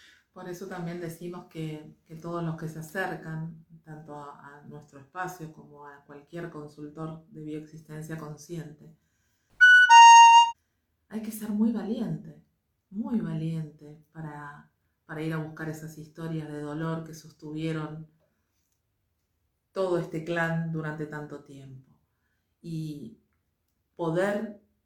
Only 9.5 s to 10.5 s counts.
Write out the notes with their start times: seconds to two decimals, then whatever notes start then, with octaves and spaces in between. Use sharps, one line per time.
9.61 F#6
9.89 A#5